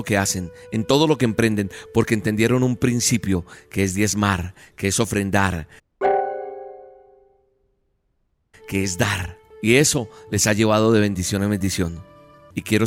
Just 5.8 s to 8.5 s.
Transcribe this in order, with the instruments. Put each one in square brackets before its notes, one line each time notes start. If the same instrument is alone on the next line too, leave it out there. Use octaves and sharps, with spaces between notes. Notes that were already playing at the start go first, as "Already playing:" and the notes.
[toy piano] G4 G#4 C5 D5 F#5 G5